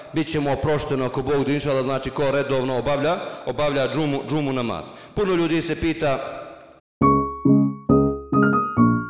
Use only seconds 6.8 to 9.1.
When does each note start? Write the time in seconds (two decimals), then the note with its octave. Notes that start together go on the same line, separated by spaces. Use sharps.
7.01 C#2 C#6
7.45 C#3 G#3
7.89 C#2 D#6
8.32 C#3 G#3 D#6
8.43 F6
8.53 D#6
8.77 A#1 C#6